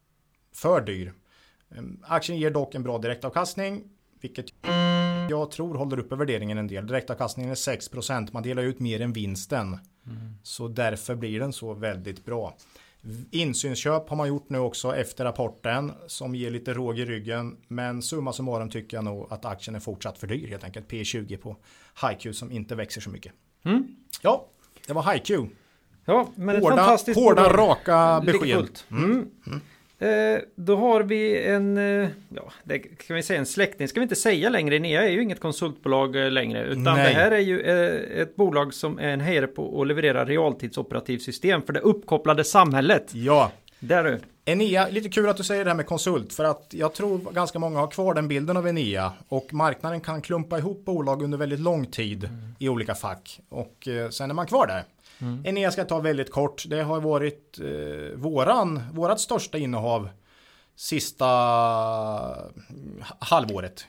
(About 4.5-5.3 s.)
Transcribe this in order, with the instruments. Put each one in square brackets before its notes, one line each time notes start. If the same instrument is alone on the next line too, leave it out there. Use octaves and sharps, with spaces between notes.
[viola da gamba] F3